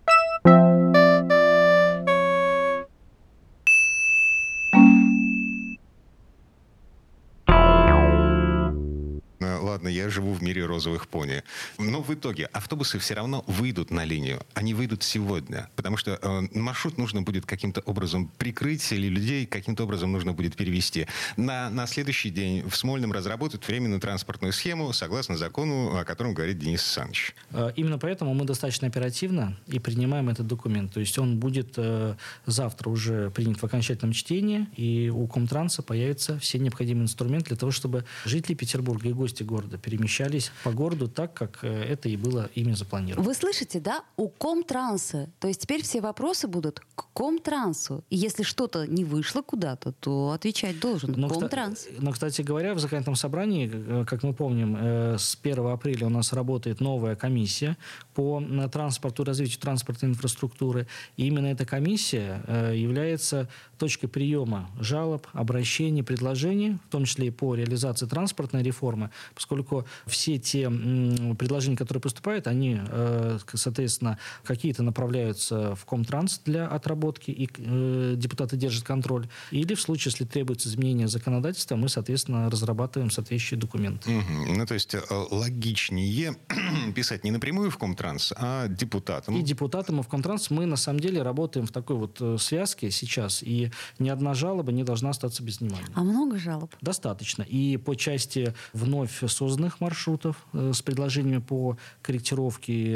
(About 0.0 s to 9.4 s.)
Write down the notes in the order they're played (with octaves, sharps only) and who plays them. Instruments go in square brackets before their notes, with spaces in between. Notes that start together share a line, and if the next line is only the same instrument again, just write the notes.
[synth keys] E5 E6 E7
F3 C4 E5
[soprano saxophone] D5
D5
C#5
[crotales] E7
[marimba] G3 A#3 C#4
[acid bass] E1 [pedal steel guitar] F3 E4
[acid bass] D2